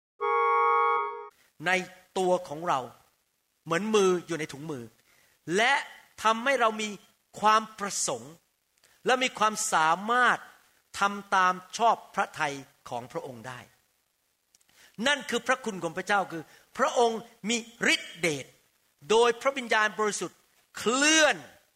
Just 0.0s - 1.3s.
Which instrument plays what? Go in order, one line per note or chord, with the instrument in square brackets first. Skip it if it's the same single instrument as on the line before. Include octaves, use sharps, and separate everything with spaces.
[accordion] G#4 A#4 C#6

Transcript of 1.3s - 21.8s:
ในตัวของเราเหมือนมืออยู่ในถุงมือและทำให้เรามีความประสงค์และมีความสามารถทำตามชอบพระทัยของพระองค์ได้นั่นคือพระคุณของพระเจ้าคือพระองค์มีฤทธิเดชโดยพระวิญญาณบริสุทธิ์เคลื่อน